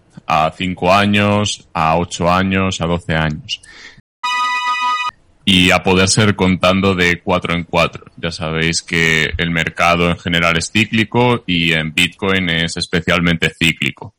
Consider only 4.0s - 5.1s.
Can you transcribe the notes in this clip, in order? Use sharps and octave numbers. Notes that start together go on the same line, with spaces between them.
B5 D#6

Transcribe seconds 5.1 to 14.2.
y a poder ser contando de cuatro en cuatro. Ya sabéis que el mercado en general es cíclico y en Bitcoin es especialmente cíclico.